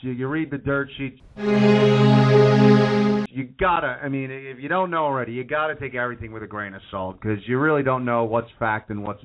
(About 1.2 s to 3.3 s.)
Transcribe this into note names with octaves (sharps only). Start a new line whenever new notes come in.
C3 G#3 G#4